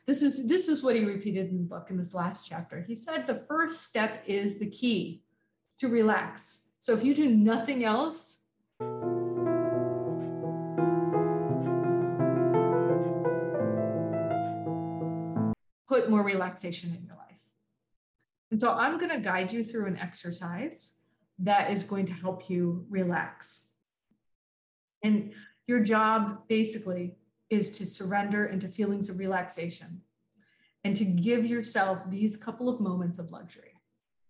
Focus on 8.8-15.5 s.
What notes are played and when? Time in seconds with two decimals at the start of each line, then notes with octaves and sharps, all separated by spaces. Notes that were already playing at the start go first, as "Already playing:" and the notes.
Already playing: B2 A4
9.02 B2 F4
9.37 B2 F4
9.46 E4
9.64 E4
9.73 B2
10.07 E3
10.43 E3
10.78 E3 F4
11.13 E3 G#4
11.49 C3
11.66 F4
11.83 F3 F4
12.01 F4
12.19 C3 E4
12.36 F4
12.54 F3 A4
12.72 B4
12.89 E3 C5
13.24 E3 B4
13.54 D5
13.59 A2 C5
13.77 E5
13.95 E3
14.13 E5
14.30 E3 F5
14.66 E3
15.01 E3
15.36 A2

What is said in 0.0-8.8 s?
This is this is what he repeated in the book in this last chapter. He said the first step is the key to relax. So if you do nothing else